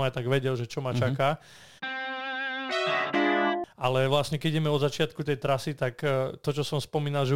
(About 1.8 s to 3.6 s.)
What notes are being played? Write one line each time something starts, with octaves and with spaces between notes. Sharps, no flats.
C4
F#4 D#5 E5
D3 C#4
G#3 D4 E4 F4